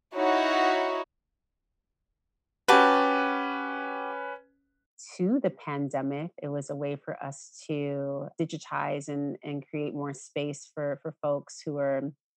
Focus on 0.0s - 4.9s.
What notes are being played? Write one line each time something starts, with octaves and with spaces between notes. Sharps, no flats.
D#4 E4 F#4 C#5
C#4 F#4 G4 B4 A5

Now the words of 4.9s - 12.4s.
to the pandemic, it was a way for us to digitize and, and create more space for, for folks who are